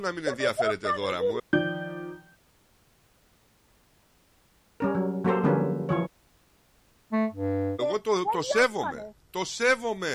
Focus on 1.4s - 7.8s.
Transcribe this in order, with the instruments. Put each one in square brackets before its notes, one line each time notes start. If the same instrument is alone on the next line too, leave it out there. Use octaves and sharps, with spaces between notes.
[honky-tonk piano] D#3 F3 D5 G6
[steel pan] G3 C#4 A#4
F#3
F#3 A#3 G4 A4 C5
D3 F3 G3 A#3 C#4 B4
E3 F3 C#5
[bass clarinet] A3
G2